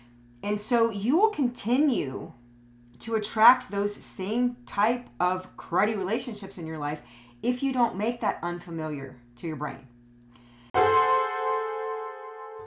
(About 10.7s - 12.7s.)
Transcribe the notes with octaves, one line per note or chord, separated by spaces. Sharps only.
G#4 A4 C5 F#5 C6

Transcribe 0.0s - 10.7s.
And so you will continue to attract those same type of cruddy relationships in your life if you don't make that unfamiliar to your brain.